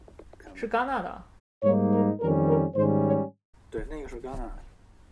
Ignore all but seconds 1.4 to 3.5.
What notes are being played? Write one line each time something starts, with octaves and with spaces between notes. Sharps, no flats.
G#2 G3 A#3 D#4 C#5
A#4
F2 D#3 G3 C#4 A#4
A#4
G#2 D#3 G3 C#4 C5
C#5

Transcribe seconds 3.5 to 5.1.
对，那个是戛纳。